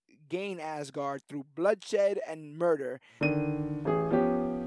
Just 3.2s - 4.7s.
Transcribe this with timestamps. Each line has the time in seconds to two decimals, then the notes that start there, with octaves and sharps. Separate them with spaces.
3.21 D3 D#3 D#7
3.85 A1 G#4
4.10 F3 B3 C#4 G4